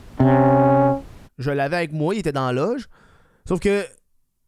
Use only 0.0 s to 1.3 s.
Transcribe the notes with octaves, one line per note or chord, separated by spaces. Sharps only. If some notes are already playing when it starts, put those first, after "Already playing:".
C3 C#4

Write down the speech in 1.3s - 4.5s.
Je l'avais avec moi. Il était dans la loge. Sauf que.